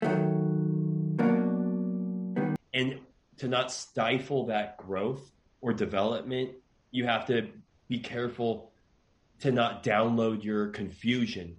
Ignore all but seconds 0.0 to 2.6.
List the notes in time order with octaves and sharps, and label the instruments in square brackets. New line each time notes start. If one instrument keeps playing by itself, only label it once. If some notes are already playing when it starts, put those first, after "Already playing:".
[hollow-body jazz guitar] D#3 F#3 A3
B2 F#3 A#3 D4
D#3 G3 B3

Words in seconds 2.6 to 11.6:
And to not stifle that growth or development you have to be careful to not download your confusion.